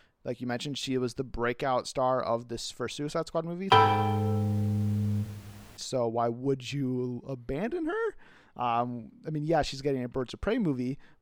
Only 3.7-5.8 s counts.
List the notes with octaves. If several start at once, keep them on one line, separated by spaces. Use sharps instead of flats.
G#2 A4 G5 B5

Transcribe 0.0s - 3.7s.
like you mentioned, she was the breakout star of this first Suicide Squad movie.